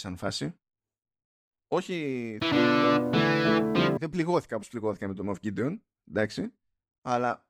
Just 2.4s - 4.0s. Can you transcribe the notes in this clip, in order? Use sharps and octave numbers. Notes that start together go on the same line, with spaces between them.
E3
B2 D3 B3 D4 F4
B2 B3 D4 F4
D3 E3 A3 E4
D3 A3 E4
D3 F3 G3 C4 E4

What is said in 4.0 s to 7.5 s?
δεν πληγώθηκα όπως πληγώθηκα με το Moff Gideon, εντάξει. Αλλά